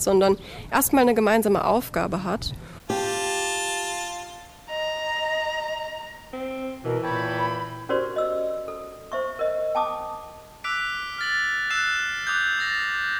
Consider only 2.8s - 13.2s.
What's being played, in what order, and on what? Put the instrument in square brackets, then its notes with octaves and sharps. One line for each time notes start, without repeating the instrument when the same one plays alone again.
[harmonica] F4 A5 [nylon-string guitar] G4
[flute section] D#5 [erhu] A#5
[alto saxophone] C4
[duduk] B2 [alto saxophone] E3 [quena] A#4
[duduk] A#2 [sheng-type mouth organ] C#5 G5 A5 [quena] B5
[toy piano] C#4 F#4 G4 A#4 C5 D5
D#5 E6
A4
C5 E5 C#6
A#4 D#5
G5 A5 D6 D#6
[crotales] D6 E6 F#6 B6 D7
F6 A6 F#7
E6 F#6 C7 E7
D6 D#6 F#6 G6
D6 A6 A#6